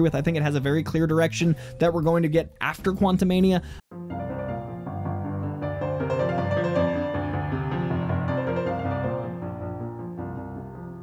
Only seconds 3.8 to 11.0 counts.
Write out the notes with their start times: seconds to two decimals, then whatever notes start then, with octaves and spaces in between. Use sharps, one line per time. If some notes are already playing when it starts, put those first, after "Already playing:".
3.91 F3
4.10 C2 F5
4.19 D5
4.29 C2 C5
4.39 D5
4.48 A#2 F5
4.68 F3
4.86 G1
5.05 G1
5.24 G2
5.43 D3
5.62 D2 D5
5.81 D2 C5
6.00 C3 A#4
6.10 C5
6.19 F3 D5
6.29 F5
6.38 G1 D5
6.51 D5
6.57 F3
6.64 C5
6.75 F2 D5
6.95 D3
7.14 D2
7.33 D2
7.52 C3
7.71 F3
7.90 F1
8.09 F1
8.28 F2 D5
8.37 C5
8.47 F3 A#4
8.56 C5
8.65 C2 F5
8.79 F5
8.85 C2
8.91 D5
9.04 A#2 C5
9.23 F3
9.42 A#1
9.61 A#1
9.80 A#2
9.99 F3
10.17 C2 F4
10.37 C2
10.56 C3
10.75 F3